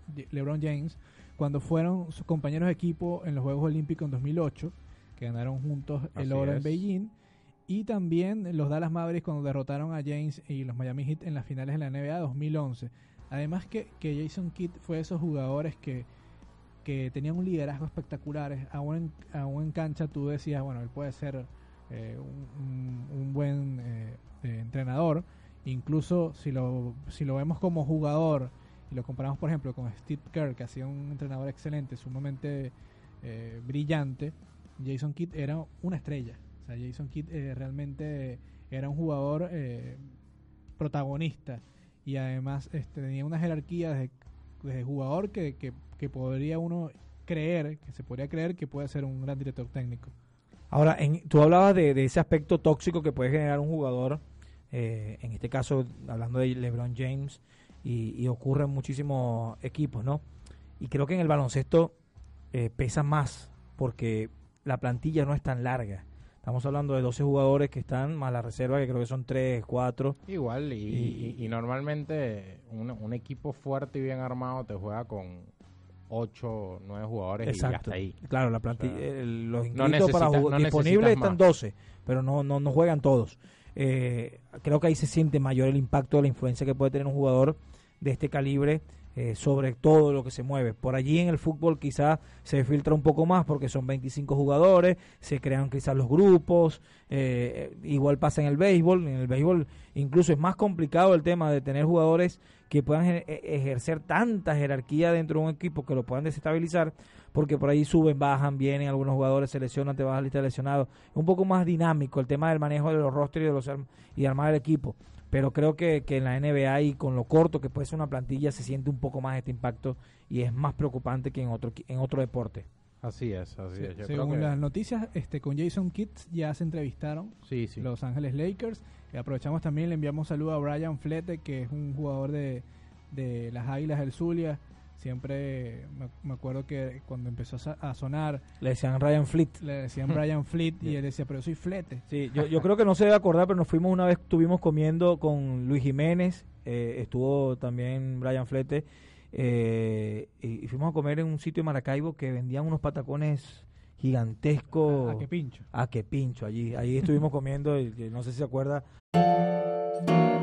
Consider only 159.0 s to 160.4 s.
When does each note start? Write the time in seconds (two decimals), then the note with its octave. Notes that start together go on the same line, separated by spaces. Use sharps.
159.14 F3 A4 D5 F#5
160.07 E3 F#3 A#3 D4 A#4 C#5